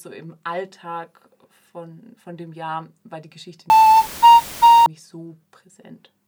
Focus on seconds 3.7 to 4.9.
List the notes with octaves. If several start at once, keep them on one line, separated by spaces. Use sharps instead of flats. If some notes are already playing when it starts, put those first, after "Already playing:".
Already playing: A5
A#5
A#5